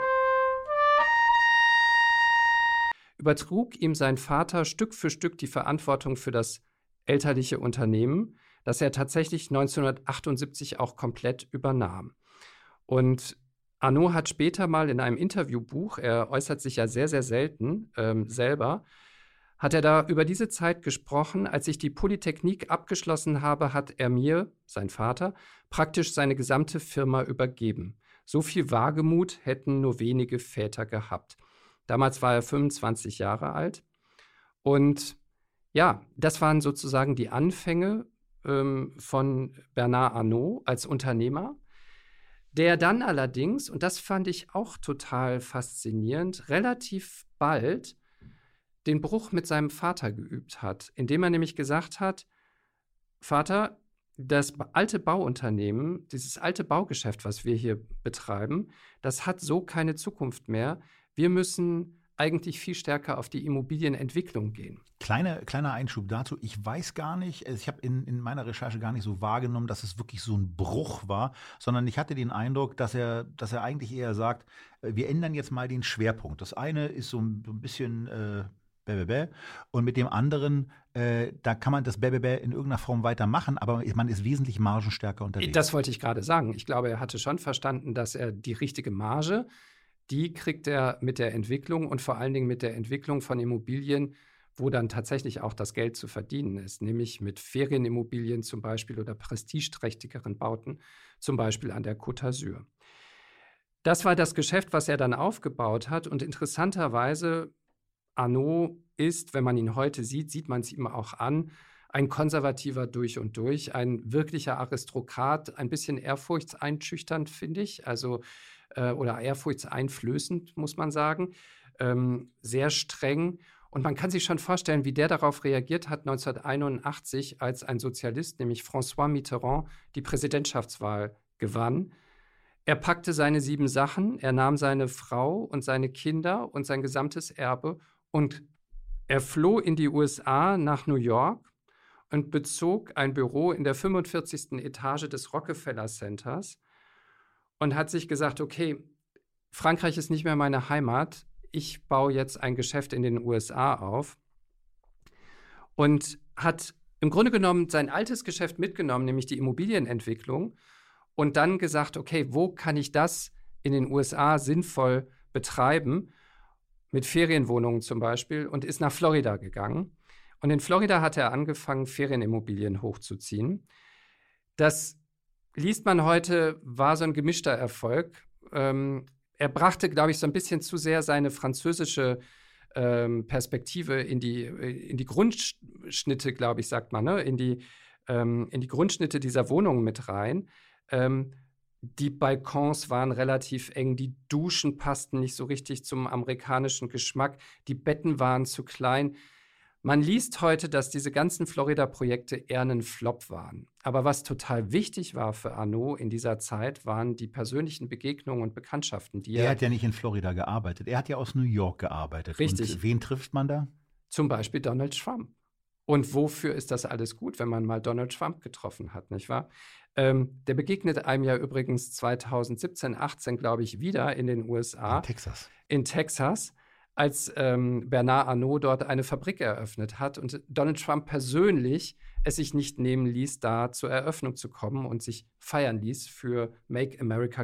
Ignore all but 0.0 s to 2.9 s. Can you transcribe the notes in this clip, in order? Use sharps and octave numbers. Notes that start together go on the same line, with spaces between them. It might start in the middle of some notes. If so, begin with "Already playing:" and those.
Already playing: C5
D5
A#5
A#5